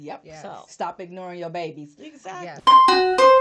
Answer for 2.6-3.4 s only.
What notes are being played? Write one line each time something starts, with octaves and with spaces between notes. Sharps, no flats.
C6
F#4
C5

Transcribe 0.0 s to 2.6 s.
Yep. Yes. So Stop ignoring your babies. exactly. Yeah.